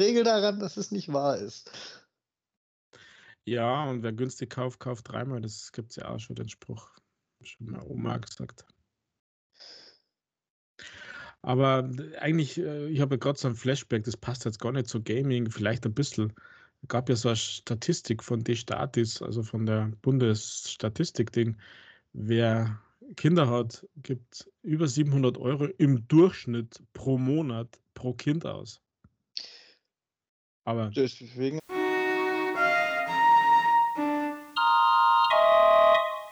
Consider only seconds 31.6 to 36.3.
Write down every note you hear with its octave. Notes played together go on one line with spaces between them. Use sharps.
D#4 F#4
D#5 F5
A#5
D4
A#5 C6 D#6 F6
D#5 E5 G#5 C6 C#6 D#6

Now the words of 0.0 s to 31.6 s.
Regel daran, dass es nicht wahr ist. Ja, und wer günstig kauft, kauft dreimal. Das gibt es ja auch schon den Spruch. Schon mal Oma gesagt. Aber eigentlich, äh, ich habe ja gerade so ein Flashback, das passt jetzt gar nicht zu Gaming, vielleicht ein bisschen. Es gab ja so eine Statistik von D-Statis, also von der Bundesstatistik-Ding, wer Kinder hat, gibt über 700 Euro im Durchschnitt pro Monat pro Kind aus. Aber deswegen